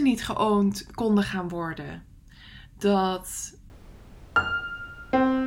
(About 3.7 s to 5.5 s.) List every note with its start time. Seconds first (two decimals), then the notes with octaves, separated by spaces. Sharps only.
4.36 F6
5.13 C4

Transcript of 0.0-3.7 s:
niet geoond konden gaan worden. Dat